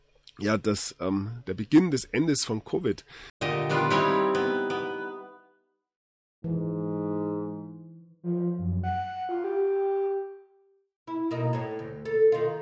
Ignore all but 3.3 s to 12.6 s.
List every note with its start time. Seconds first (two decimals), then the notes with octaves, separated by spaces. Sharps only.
3.41 A#2 D3 G4 D#5
3.69 D#3 G3 B3 D4 F4
3.90 G3 C4 D#4 E4 C#5
4.35 B3
4.70 B3
6.44 G#2 E3
8.23 F3
8.59 F#2
8.84 F#5
9.29 F4
9.44 G4
11.07 E4
11.31 B2 A#3 D#4
11.53 A2 C#5
11.79 D2
12.05 A4
12.32 D#3 F4